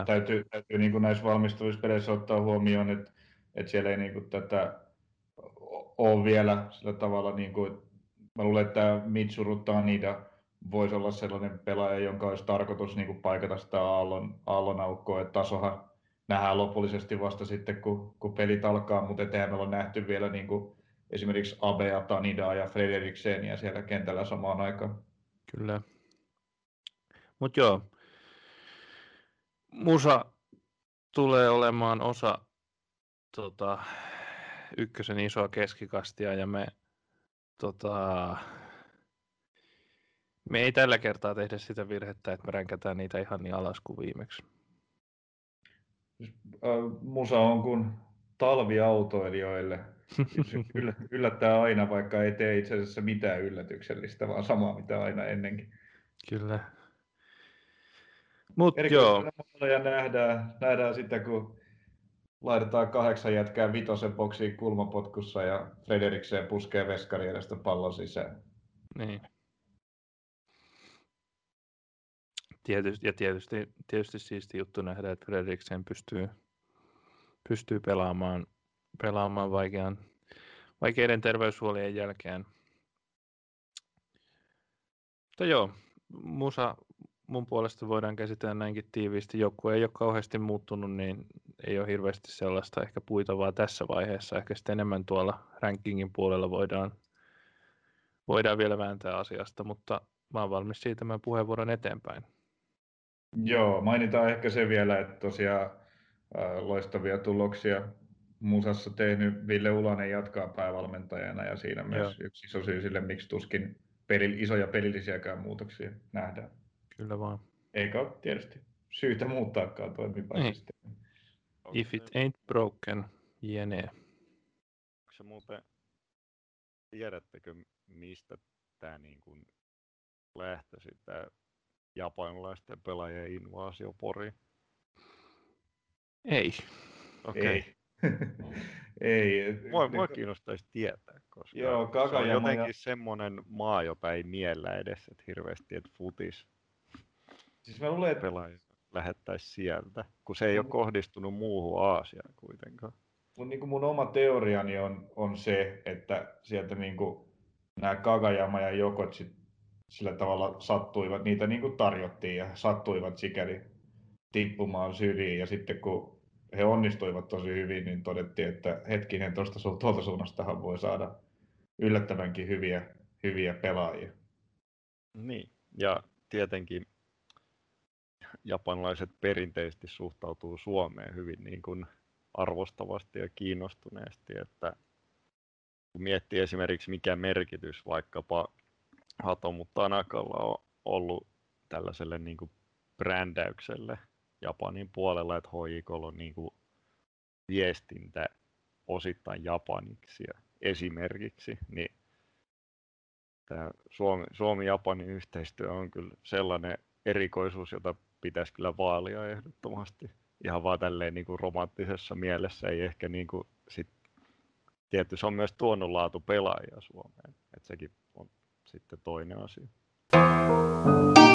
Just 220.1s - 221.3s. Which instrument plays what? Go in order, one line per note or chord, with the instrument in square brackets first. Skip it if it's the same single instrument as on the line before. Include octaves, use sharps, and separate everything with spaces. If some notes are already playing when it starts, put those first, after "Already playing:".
[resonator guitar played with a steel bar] E2 [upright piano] C5
[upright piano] A#4
G1 D3 D#6
[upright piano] A#2 [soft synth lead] D#4 [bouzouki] G4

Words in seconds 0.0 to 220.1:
täytyy, täytyy niin kuin näissä valmisteluissa ottaa huomioon, että, että siellä ei niin kuin tätä ole vielä sillä tavalla, niin kuin, mä luulen, että Mitsuru Tanida voisi olla sellainen pelaaja, jonka olisi tarkoitus niin kuin paikata sitä aallon, aallon aukkoa, että tasohan nähdään lopullisesti vasta sitten, kun, kun pelit alkaa, mutta eihän me olla nähty vielä niin kuin esimerkiksi Abea, Tanidaa ja Frederiksenia siellä kentällä samaan aikaan. Kyllä. Mutta joo, Musa tulee olemaan osa tota, ykkösen isoa keskikastia ja me, tota, me ei tällä kertaa tehdä sitä virhettä, että me ränkätään niitä ihan niin alas kuin viimeksi. Musa on kuin talviautoilijoille. yllättää aina, vaikka ei tee itse asiassa mitään yllätyksellistä, vaan samaa mitä aina ennenkin. Kyllä. Mut joo. Ja nähdään, nähdään sitten, kun laitetaan kahdeksan jätkää vitosen boksiin kulmapotkussa ja Frederikseen puskee veskari edestä pallon sisään. Niin. Tietysti, ja tietysti, tietysti siisti juttu nähdä, että Frederiksen pystyy, pystyy pelaamaan, pelaamaan vaikean, vaikeiden terveyshuolien jälkeen. Mutta joo, Musa mun puolesta voidaan käsitellä näinkin tiiviisti. Joku ei ole kauheasti muuttunut, niin ei ole hirveästi sellaista ehkä puitavaa tässä vaiheessa. Ehkä sitten enemmän tuolla rankingin puolella voidaan, voidaan vielä vääntää asiasta, mutta mä oon valmis siirtämään puheenvuoron eteenpäin. Joo, mainitaan ehkä se vielä, että tosiaan äh, loistavia tuloksia Musassa tehnyt Ville Ulanen jatkaa päävalmentajana ja siinä myös Joo. yksi iso syy sille, miksi tuskin peli, isoja pelillisiäkään muutoksia nähdään. Kyllä vaan. Eikä ole tietysti syytä muuttaakaan toimipaikasta. Niin. If it ain't broken, jene. Onko se muuten, tiedättekö mistä tämä niin kuin lähtöisi, tämä japanilaisten pelaajien invaasio Poriin? Ei. Okay. Ei. ei. Mua, mua kiinnostaisi tietää, koska Joo, se on jotenkin ja... semmoinen maa, jota ei miellä edes, että hirveästi, että futis Siis mä luulen, että... Pelaaja lähettäisiin sieltä, kun se ei ole kohdistunut muuhun Aasiaan kuitenkaan. Mun, niin kuin mun oma teoriani on, on se, että sieltä niin kuin nämä Kagajama ja Jokotsit sillä tavalla sattuivat, niitä niin kuin tarjottiin ja sattuivat sikäli tippumaan syliin. Ja sitten kun he onnistuivat tosi hyvin, niin todettiin, että hetkinen, tuosta tuolta suunnastahan voi saada yllättävänkin hyviä, hyviä pelaajia. Niin, ja tietenkin japanilaiset perinteisesti suhtautuu Suomeen hyvin niin kuin arvostavasti ja kiinnostuneesti, että kun miettii esimerkiksi mikä merkitys vaikkapa Hatomu Tanakalla on ollut tällaiselle niin kuin brändäykselle Japanin puolella, että HJKlla on niin kuin viestintä osittain japaniksi esimerkiksi, niin tämä Suomi-Japanin yhteistyö on kyllä sellainen erikoisuus, jota pitäisi kyllä vaalia ehdottomasti. Ihan vaan tälleen niin kuin romanttisessa mielessä, ei ehkä niin kuin sit, tietysti se on myös tuonut laatu pelaajia Suomeen, että sekin sitten toinen asia.